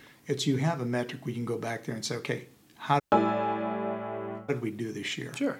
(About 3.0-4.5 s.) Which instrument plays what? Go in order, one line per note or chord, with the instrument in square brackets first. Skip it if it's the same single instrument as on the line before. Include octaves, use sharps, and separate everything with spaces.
[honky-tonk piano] A2 G3 E4 D5 G#5 E6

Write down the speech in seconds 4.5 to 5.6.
did we do this year? Sure.